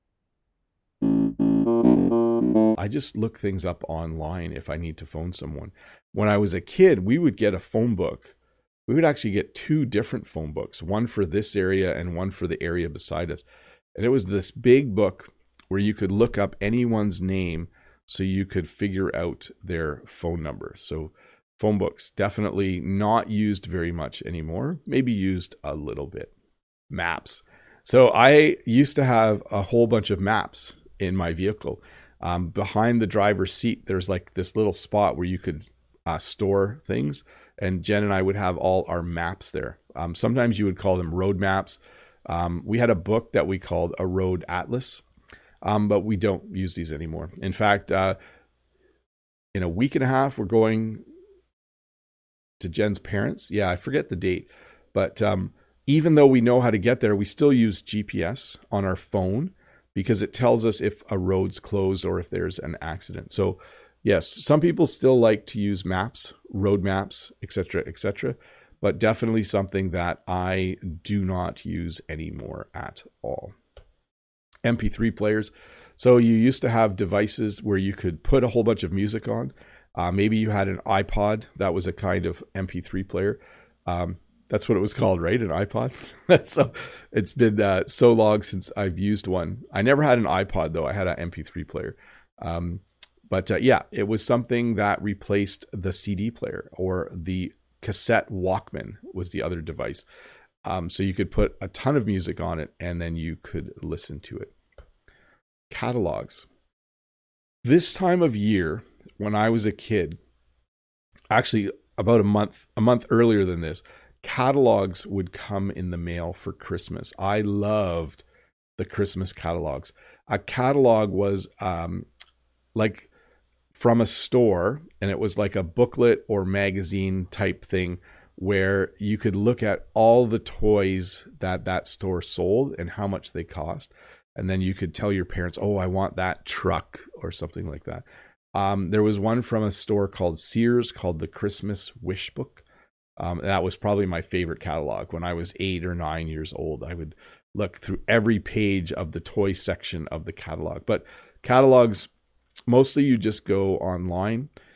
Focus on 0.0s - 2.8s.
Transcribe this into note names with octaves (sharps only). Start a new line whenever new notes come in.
A1
A1
A#2
B1
F#1
A#2
B1
A2